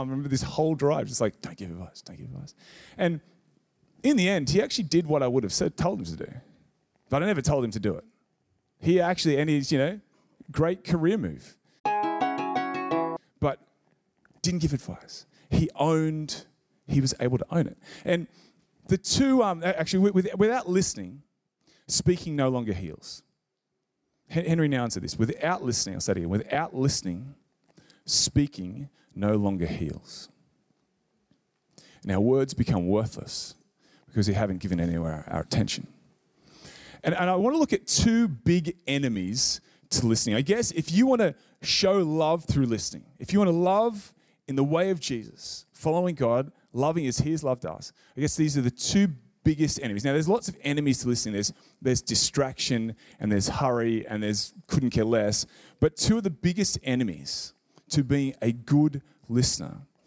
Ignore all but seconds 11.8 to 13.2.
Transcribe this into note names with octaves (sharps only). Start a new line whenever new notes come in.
G#3 G#5
E4
C#4 F#5
F#3 G#5
C#4 F#5
F#4
E3 E5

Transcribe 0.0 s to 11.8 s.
I remember this whole drive, just like, don't give advice, don't give advice. And in the end, he actually did what I would have said, told him to do. But I never told him to do it. He actually, and he's, you know, great career move,